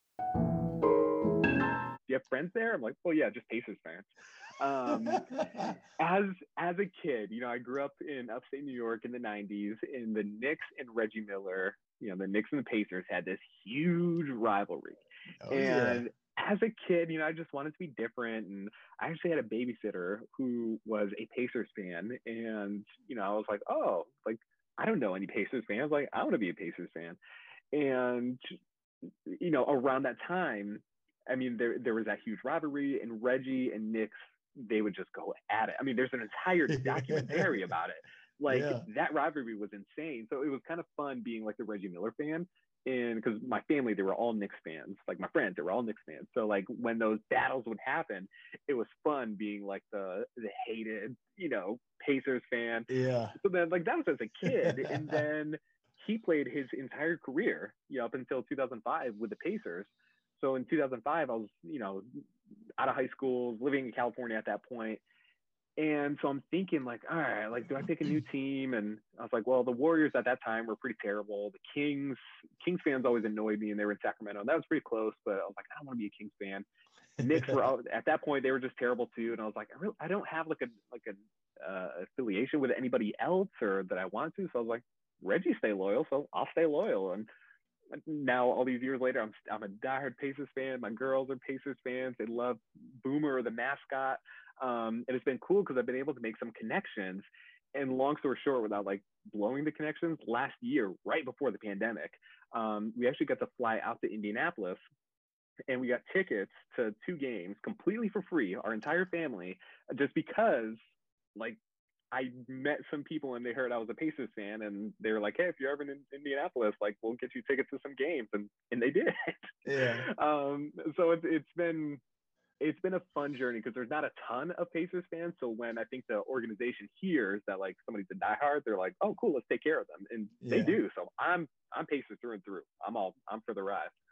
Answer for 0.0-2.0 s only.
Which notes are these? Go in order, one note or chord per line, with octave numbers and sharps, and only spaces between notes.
F#5
A#1 E3
D#4 G#4 A#4 C#5 B5 C6
E3 G#3 E4
E1 E2 C#4 G6 G#6 E7
A5 A#5 C6 E6 G6 A6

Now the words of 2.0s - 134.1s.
Do you have friends there? I'm like, well, yeah, just Pacers fans. Um, as as a kid, you know, I grew up in upstate New York in the '90s, and the Knicks and Reggie Miller, you know, the Knicks and the Pacers had this huge rivalry, oh, and. Yeah. As a kid, you know, I just wanted to be different. And I actually had a babysitter who was a Pacers fan. And, you know, I was like, oh, like, I don't know any Pacers fans. Like, I want to be a Pacers fan. And, you know, around that time, I mean, there there was that huge rivalry, and Reggie and Knicks they would just go at it. I mean, there's an entire documentary about it. Like yeah. that rivalry was insane. So it was kind of fun being like the Reggie Miller fan. And because my family, they were all Knicks fans. Like my friends, they were all Knicks fans. So like when those battles would happen, it was fun being like the the hated, you know, Pacers fan. Yeah. So then like that was as a kid, and then he played his entire career, you know, up until 2005 with the Pacers. So in 2005, I was, you know, out of high school, living in California at that point. And so I'm thinking like, all right, like, do I pick a new team? And I was like, well, the Warriors at that time were pretty terrible. The Kings, Kings fans always annoyed me and they were in Sacramento. And that was pretty close, but I was like, I don't want to be a Kings fan. Knicks were at that point, they were just terrible too. And I was like, I really, I don't have like a, like a uh, affiliation with anybody else or that I want to. So I was like, Reggie stay loyal. So I'll stay loyal. And now all these years later, I'm I'm a diehard Pacers fan. My girls are Pacers fans. They love Boomer, the mascot, um, and it's been cool because I've been able to make some connections. And long story short, without like blowing the connections, last year, right before the pandemic, um, we actually got to fly out to Indianapolis, and we got tickets to two games completely for free, our entire family, just because like I met some people and they heard I was a Pacers fan and they were like, "Hey, if you're ever in Indianapolis, like we'll get you tickets to some games," and and they did. Yeah. um. So it's it's been it's been a fun journey because there's not a ton of Pacers fans. So when I think the organization hears that like somebody's a diehard, they're like, "Oh, cool, let's take care of them," and yeah. they do. So I'm I'm Pacers through and through. I'm all I'm for the ride.